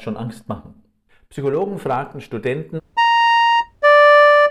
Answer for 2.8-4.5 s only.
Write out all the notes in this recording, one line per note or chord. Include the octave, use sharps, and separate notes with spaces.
A#5
D5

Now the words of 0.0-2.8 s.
schon Angst machen. Psychologen fragten Studenten,